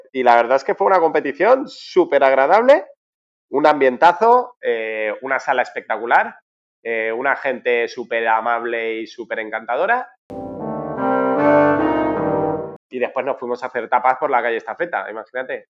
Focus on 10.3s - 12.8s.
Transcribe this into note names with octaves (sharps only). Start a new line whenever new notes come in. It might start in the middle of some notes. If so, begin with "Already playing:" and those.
Already playing: A1 G2 G3 C4
D#2 D3 A3
C3 G3 C4 G4 A#4
G2 D3 A3 D4
C2 A#2 A3 D#4
A1 G2 D#3 G3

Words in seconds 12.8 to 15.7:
y después nos fuimos a hacer tapas por la calle Estafeta, imagínate.